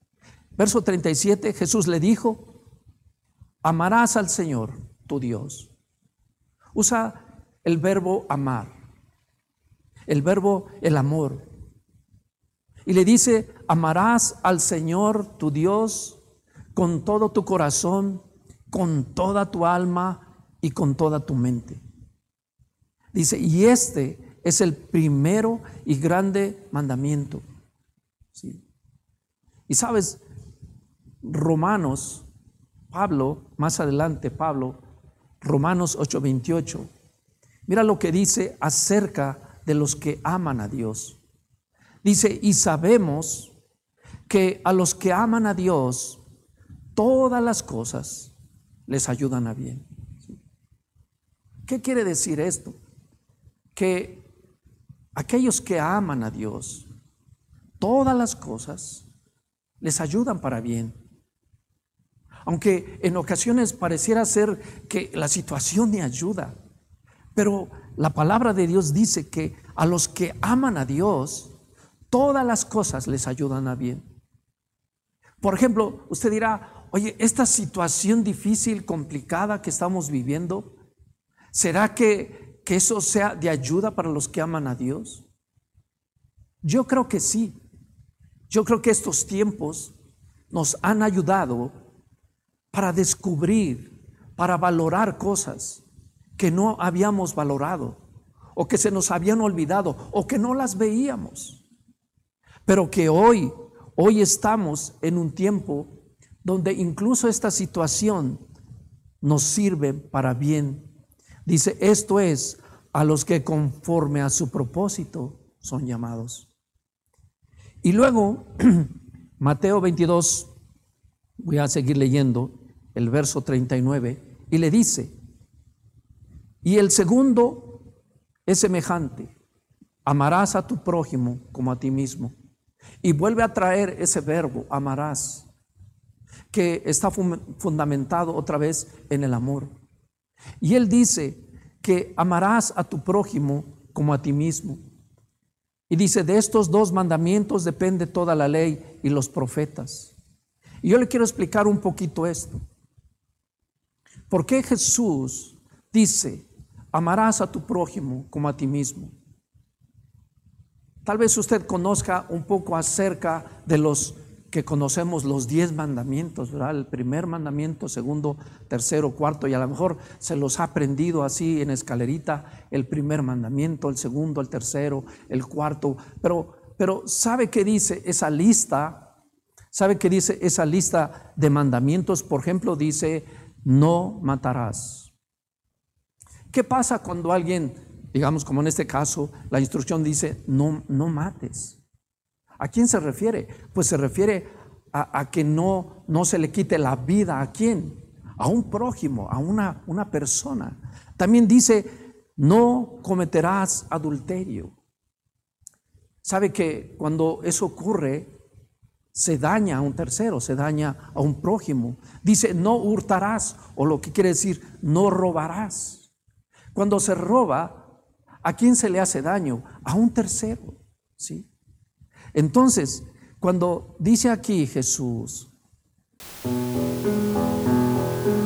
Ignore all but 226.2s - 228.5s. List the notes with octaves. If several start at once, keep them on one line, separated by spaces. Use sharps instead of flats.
B2
E2
G#3
E2
B2
E2
G#3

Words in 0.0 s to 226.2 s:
Verso 37, Jesús le dijo, amarás al Señor, tu Dios. Usa el verbo amar, el verbo el amor. Y le dice, amarás al Señor, tu Dios, con todo tu corazón, con toda tu alma y con toda tu mente. Dice, y este es el primero y grande mandamiento. Y sabes, Romanos, Pablo, más adelante Pablo, Romanos 8:28, mira lo que dice acerca de los que aman a Dios. Dice, y sabemos que a los que aman a Dios, todas las cosas les ayudan a bien. ¿Qué quiere decir esto? Que aquellos que aman a Dios, todas las cosas les ayudan para bien. Aunque en ocasiones pareciera ser que la situación ni ayuda, pero la palabra de Dios dice que a los que aman a Dios, todas las cosas les ayudan a bien. Por ejemplo, usted dirá, oye, esta situación difícil, complicada que estamos viviendo, ¿será que, que eso sea de ayuda para los que aman a Dios? Yo creo que sí. Yo creo que estos tiempos nos han ayudado para descubrir, para valorar cosas que no habíamos valorado o que se nos habían olvidado o que no las veíamos. Pero que hoy, hoy estamos en un tiempo donde incluso esta situación nos sirve para bien. Dice, esto es a los que conforme a su propósito son llamados. Y luego, Mateo 22, voy a seguir leyendo el verso 39, y le dice, y el segundo es semejante, amarás a tu prójimo como a ti mismo. Y vuelve a traer ese verbo, amarás, que está fundamentado otra vez en el amor. Y él dice que amarás a tu prójimo como a ti mismo. Y dice, de estos dos mandamientos depende toda la ley y los profetas. Y yo le quiero explicar un poquito esto. ¿Por qué Jesús dice, amarás a tu prójimo como a ti mismo? Tal vez usted conozca un poco acerca de los que conocemos los diez mandamientos, ¿verdad? El primer mandamiento, segundo, tercero, cuarto, y a lo mejor se los ha aprendido así en escalerita, el primer mandamiento, el segundo, el tercero, el cuarto, pero, pero ¿sabe qué dice esa lista? ¿Sabe qué dice esa lista de mandamientos? Por ejemplo, dice, no matarás. ¿Qué pasa cuando alguien, digamos como en este caso, la instrucción dice, no, no mates? ¿A quién se refiere? Pues se refiere a, que no, no se le quite la vida. ¿A quién? A un prójimo, a una, una persona. También dice, no cometerás adulterio. Sabe que cuando eso ocurre, se daña a un tercero, se daña a un prójimo. Dice, no hurtarás, o lo que quiere decir, no robarás. Cuando se roba, ¿a quién se le hace daño? A un tercero, ¿sí? Entonces, cuando dice aquí Jesús,